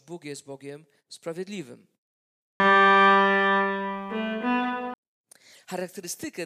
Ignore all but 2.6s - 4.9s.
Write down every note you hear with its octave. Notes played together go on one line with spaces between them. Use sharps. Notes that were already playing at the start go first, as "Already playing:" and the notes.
Already playing: G3
A3
B3